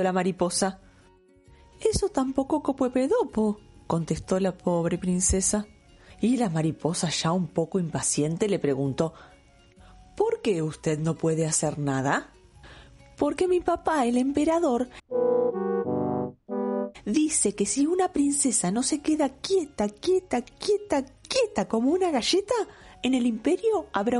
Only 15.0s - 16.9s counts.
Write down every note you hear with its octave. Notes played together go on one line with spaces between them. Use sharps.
A#1 A#2 B3 A#4 B4
G3 F#4 G4 A#4
G2 B2 D3
G#3 B3 G4 D5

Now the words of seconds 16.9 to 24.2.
dice que si una princesa no se queda quieta, quieta, quieta, quieta como una galleta, en el imperio habrá